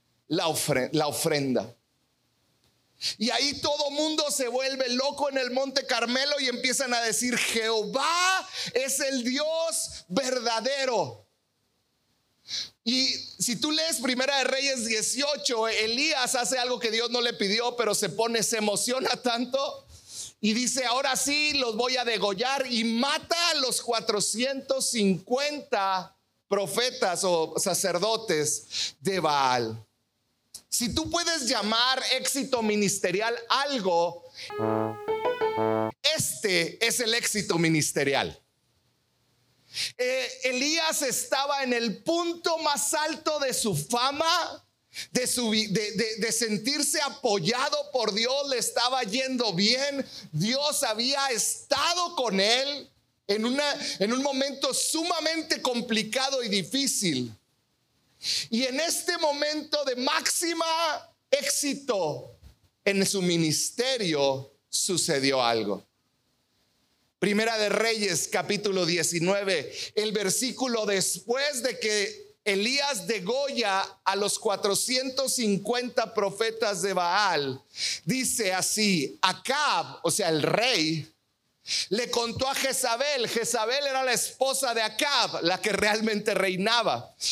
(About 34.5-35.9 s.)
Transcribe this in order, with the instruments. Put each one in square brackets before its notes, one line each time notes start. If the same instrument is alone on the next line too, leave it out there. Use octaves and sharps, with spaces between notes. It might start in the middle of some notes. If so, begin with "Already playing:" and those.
Already playing: [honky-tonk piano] G#4
[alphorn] A2
[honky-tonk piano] A4
B4
A4
[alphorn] A2